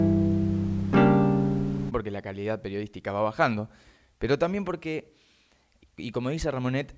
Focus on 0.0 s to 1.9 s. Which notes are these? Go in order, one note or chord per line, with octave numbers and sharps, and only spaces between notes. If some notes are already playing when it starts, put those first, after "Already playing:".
Already playing: G2 E3 E4
C#3 G3 A#3 D4 G4